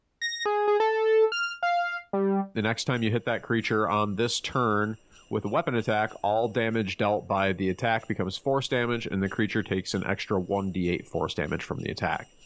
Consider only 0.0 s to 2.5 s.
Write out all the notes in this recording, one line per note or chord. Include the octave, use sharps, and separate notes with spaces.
A#6
G#4
G#4
A4
F6
F5
G3